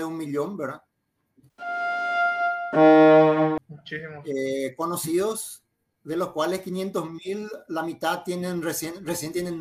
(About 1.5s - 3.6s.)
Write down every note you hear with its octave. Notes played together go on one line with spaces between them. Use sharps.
F5
D#3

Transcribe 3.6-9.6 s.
Eh, conocidos, de los cuales 500 mil, la mitad tienen recién, recién tienen